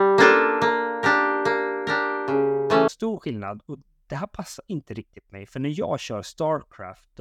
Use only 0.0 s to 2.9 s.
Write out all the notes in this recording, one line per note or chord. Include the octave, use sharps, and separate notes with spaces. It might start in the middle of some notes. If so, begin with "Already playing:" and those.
Already playing: G3
A#3 D4 F4 A4
A#3
D4 G4 A#4
A#3
D4 G4 A#4
C#3
E3 A3 C#4